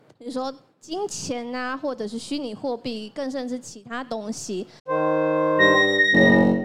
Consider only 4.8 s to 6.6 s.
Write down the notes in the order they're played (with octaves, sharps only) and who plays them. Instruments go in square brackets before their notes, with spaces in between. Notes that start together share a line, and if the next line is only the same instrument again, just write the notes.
[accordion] D#3 C5
[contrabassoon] G2 [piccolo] A#6
[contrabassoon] F#1 [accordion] A2 C#3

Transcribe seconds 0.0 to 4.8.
比如说。金钱啊，或者是虚拟货币，更甚至其他东西。